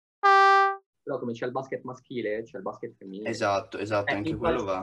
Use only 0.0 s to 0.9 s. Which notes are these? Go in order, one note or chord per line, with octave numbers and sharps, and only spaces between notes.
G4